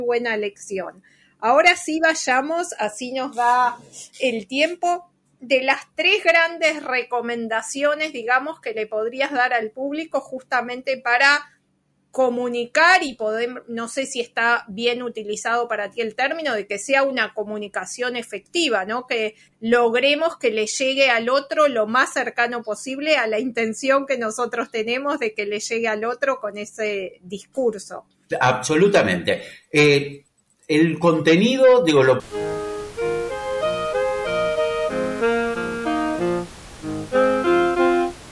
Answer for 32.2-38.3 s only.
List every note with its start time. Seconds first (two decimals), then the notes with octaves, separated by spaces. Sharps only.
32.33 G#2 D#3 D#4 G#4
32.97 G#2 D#3 F4 A#4
33.28 G#4 C5
33.62 A#2 F3 A#4 D#5
33.93 G#4 C5
34.25 A#2 F3 A#4 D#5
34.56 A#4 D#5
34.89 G#2 F3 G#3 C4
35.21 A#3
35.53 G#2 F3 A#3
35.85 A#3 D#4
36.17 A#2 F3
36.80 G#2 D#3
37.12 G#3 C4
37.44 G#2 F3 C4 F4
37.77 C4 F4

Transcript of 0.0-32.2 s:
buena lección. Ahora sí vayamos, así nos da el tiempo de las tres grandes recomendaciones, digamos, que le podrías dar al público justamente para comunicar y poder, no sé si está bien utilizado para ti el término, de que sea una comunicación efectiva, ¿no? Que logremos que le llegue al otro lo más cercano posible a la intención que nosotros tenemos de que le llegue al otro con ese discurso. Absolutamente. Eh, el contenido, digo, lo